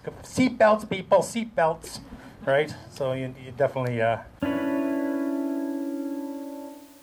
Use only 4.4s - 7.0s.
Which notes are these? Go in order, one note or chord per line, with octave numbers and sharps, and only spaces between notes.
C#4 D4 E4 B4 C#5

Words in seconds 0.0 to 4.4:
seat belts, people, seat belts, right? So you, you definitely